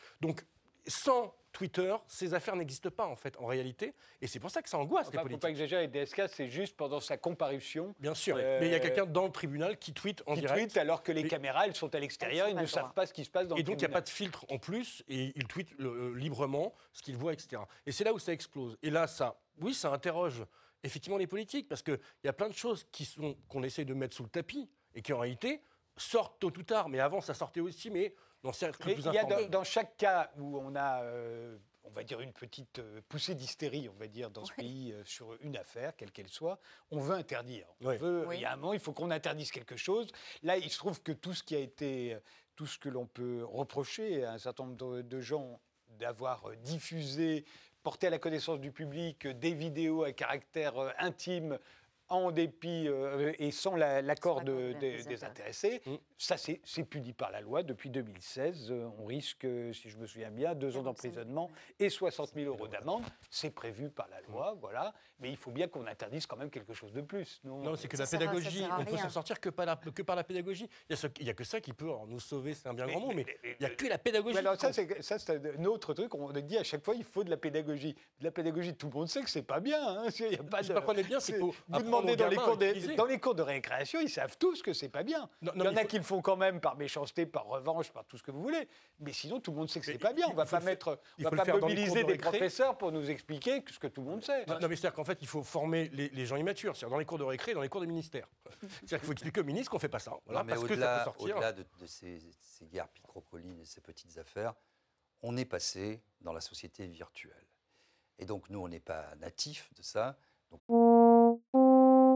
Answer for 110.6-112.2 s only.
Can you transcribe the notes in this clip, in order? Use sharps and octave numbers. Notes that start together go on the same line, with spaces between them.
A#3
C4